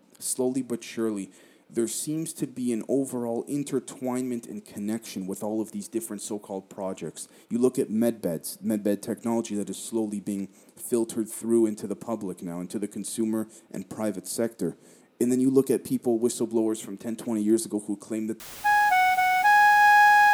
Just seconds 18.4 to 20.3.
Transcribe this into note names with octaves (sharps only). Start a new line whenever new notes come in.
G#5
F#5
F#5
G#5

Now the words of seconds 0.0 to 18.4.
slowly but surely, there seems to be an overall intertwinement and connection with all of these different so-called projects. You look at medbeds, medbed technology that is slowly being filtered through into the public now, into the consumer and private sector. And then you look at people, whistleblowers from 10, 20 years ago, who claim that